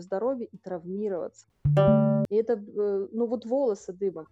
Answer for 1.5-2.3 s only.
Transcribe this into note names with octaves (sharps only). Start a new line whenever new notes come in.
D3
G3
A3